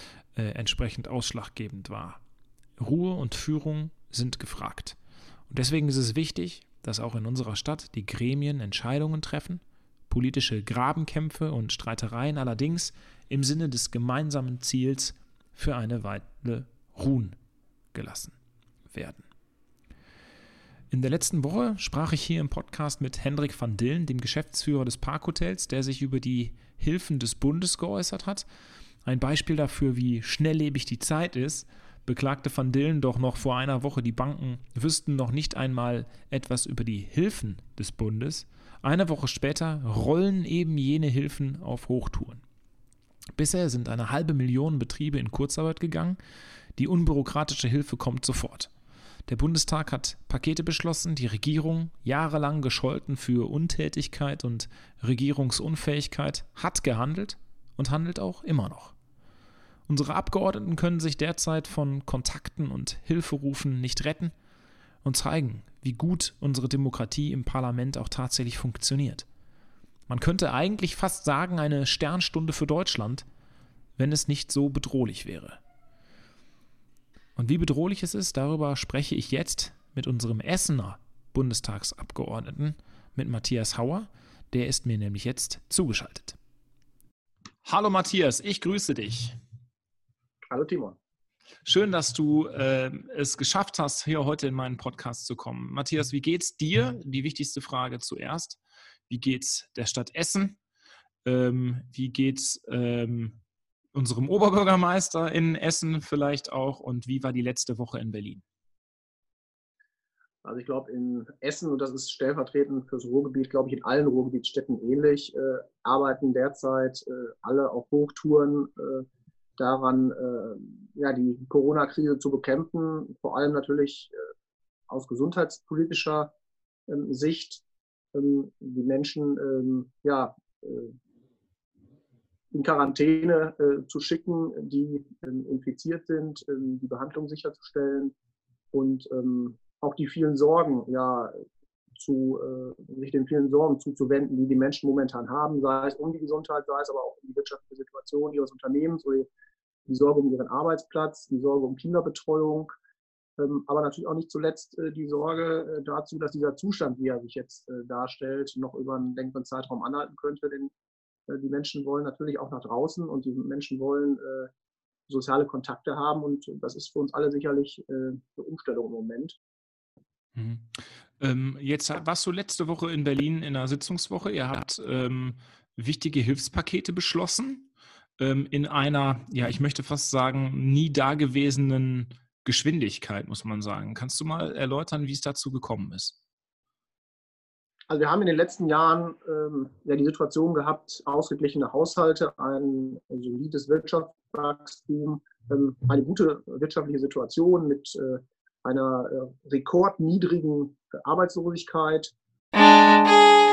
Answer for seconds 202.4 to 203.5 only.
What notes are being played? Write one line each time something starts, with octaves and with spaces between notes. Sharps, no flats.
G#3 D4
G#4